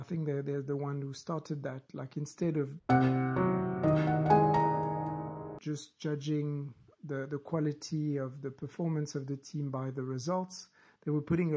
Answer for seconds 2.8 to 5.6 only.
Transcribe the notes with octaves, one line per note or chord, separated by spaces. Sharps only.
C3 F#5
F#3
D#3 D#5
F#5
F#5
G#3 G#5
A#5